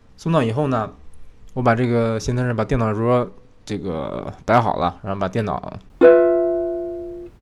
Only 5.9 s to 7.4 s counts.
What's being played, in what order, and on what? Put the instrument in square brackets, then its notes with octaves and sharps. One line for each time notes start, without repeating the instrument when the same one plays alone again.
[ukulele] F4 B4 E5